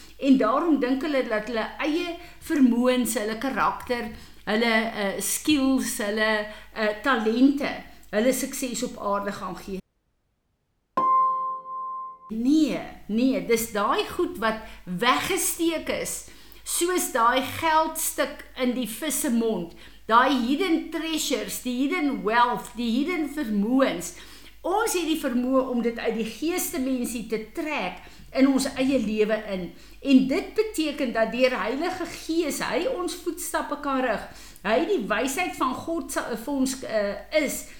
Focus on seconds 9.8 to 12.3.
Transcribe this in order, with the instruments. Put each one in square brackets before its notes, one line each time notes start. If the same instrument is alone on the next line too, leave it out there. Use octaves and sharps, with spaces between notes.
[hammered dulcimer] C6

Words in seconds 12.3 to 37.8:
Nee, nee, dis daai goed wat weggesteek is, soos daai geldstuk in die visse mond, daai hidden treasures, die hidden wealth, die hidden vermoëns. Ons het die vermoë om dit uit die geestemensie te trek in ons eie lewe in. En dit beteken dat deur Heilige Gees hy ons voetstappe kan rig hy die wysheid van God se vir ons uh, is